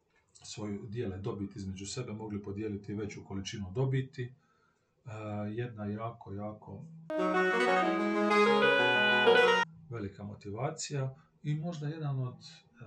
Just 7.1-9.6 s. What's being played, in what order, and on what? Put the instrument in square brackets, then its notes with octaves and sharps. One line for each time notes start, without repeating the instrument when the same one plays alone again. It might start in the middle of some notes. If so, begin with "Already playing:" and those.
Already playing: [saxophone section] D#4
F#3
F#3 F#4
F#3 A#3
B3
F#3 C#4
D#4
G#3 E4
G#3
G#3
G#3 G#4
C#3 A#4
C#3 B4
B2
G#3
B2
F#3 A#4
B4
F#3 A#4